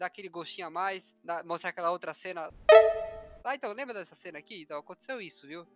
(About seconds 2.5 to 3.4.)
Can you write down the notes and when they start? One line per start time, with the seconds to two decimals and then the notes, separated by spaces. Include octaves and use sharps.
2.69 D#5
2.72 A4
2.75 E5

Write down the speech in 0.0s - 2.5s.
Dar aquele gostinho a mais, dar- mostrar aquela outra cena.